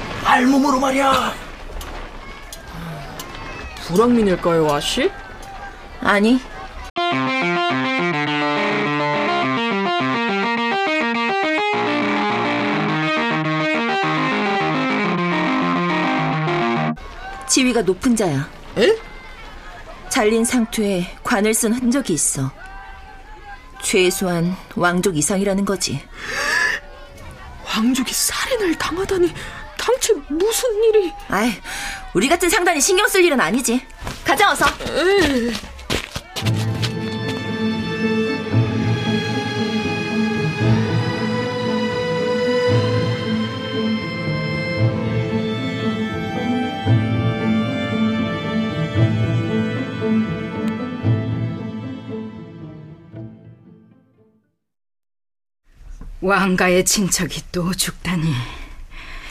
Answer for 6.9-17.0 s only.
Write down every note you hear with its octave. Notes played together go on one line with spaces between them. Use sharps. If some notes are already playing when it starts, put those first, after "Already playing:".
F4
C3
C4
F3
F4
C3
C4
F3
D3
D3
D4
G#3
D3
D3
D4
G#3
F4
C3
A#3
G3
F4
C3
A#3
G3
A#3
A#3
G4
D#4
A#3
A#3
G4
D#4
G#4
A#2
D4
G#3
G#4
A#2
D4
G#3
D#3
D#3
D#4
A#3
D#3
D#3
D#4
A#3
G4
D#3
C4
G#3
G4
D#3
C4
G#3
F3
F3
D#4
C4
F3
F3
D#4
C4
D#3
D#3
F4
A#3
D#3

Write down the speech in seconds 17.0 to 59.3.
지위가 높은 자야. 에? 잘린 상투에 관을 쓴 흔적이 있어. 최소한 왕족 이상이라는 거지. 왕족이 살인을 당하다니 당최 무슨 일이? 아이, 우리 같은 상단이 신경 쓸 일은 아니지. 가자 어서. 에이. 왕가의 친척이 또 죽다니.